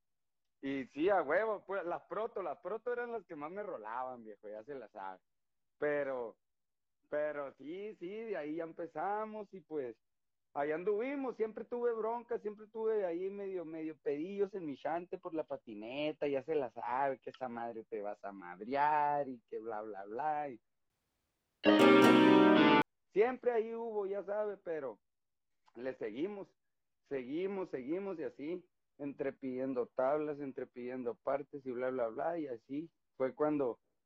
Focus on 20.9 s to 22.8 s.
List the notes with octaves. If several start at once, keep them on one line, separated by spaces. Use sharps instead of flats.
G#2 D#4 C#5 D#5
C3 G3 A#3 C#4
A#3 F#4 E5
A1 D3